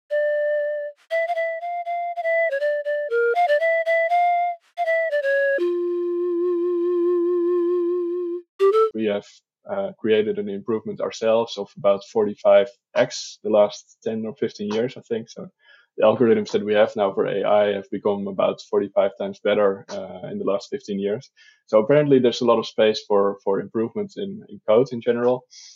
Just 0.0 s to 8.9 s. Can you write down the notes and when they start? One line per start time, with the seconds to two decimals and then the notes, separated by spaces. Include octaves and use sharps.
0.10 D5
1.11 E5
1.28 F5
1.35 E5
1.61 F5
1.85 F5
2.16 F5
2.23 E5
2.51 C#5
2.60 D5
2.85 D5
3.10 A#4
3.35 F5
3.48 D5
3.60 E5
3.86 E5
4.09 F5
4.78 F5
4.85 E5
5.11 D5
5.22 C#5
5.59 F4
8.60 G4
8.72 A4